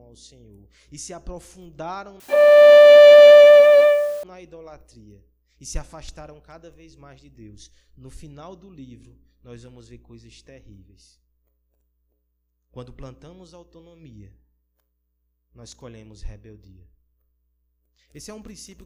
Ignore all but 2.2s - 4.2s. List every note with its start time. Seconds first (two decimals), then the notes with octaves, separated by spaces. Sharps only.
2.36 D5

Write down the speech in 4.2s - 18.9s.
na idolatria e se afastaram cada vez mais de Deus. No final do livro, nós vamos ver coisas terríveis. Quando plantamos autonomia, nós colhemos rebeldia. Esse é um princípio